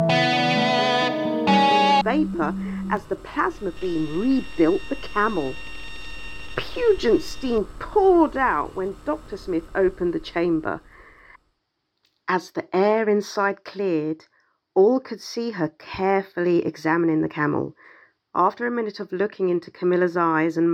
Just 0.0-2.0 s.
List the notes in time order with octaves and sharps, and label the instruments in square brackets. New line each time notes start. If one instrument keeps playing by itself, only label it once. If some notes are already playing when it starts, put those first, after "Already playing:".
Already playing: [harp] E3 A3
[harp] C#3 [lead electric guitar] B3
[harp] D4
A3
G#4
D#4
A#3
[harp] G3 [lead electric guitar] C#4
[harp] G#4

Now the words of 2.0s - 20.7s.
vapor as the plasma beam rebuilt the camel. Pungent steam poured out when Dr. Smith opened the chamber. As the air inside cleared, all could see her carefully examining the camel. After a minute of looking into Camilla's eyes and